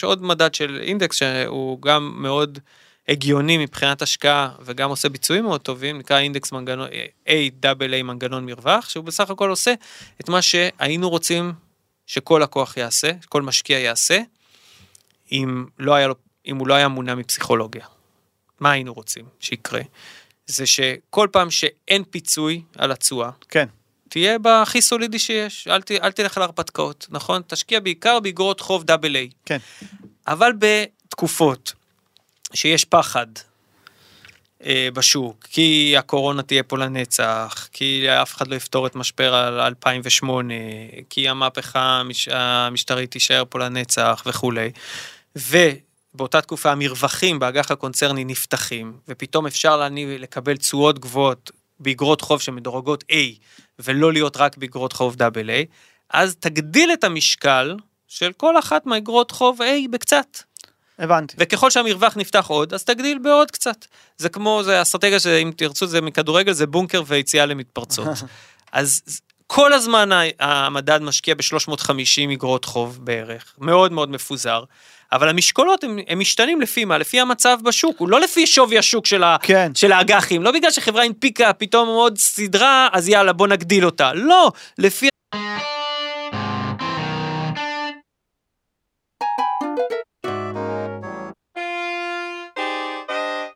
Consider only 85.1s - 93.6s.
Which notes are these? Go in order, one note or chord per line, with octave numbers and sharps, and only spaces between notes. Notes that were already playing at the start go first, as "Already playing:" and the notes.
G#3
D4 D5
G#2 C3
E3 C4
B1 D#3
D4
G#5 A#5
G5 G#5 B5
D4 F4
B4 F5
A4 A#4 E5
G#2 F#4 D5 E5
G#3 A#3 C#4 D#4 A#4
A1 A2 F#3 G3 C#5
F4
D#4 G4 G#4 C5 D5
D4 G4 C5 D#5